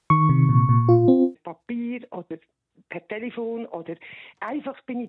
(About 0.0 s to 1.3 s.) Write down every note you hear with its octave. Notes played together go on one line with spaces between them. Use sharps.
D#3 C#6
C3
A#2
A#2
F4
C4